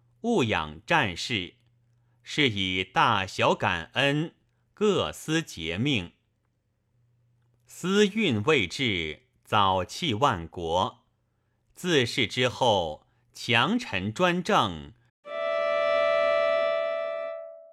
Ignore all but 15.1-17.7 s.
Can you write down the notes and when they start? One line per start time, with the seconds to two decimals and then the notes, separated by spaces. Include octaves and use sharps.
15.30 D5 E5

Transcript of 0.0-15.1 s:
勿养战士，是以大小感恩，各司节命。私运未至，早弃万国。自是之后，强臣专政，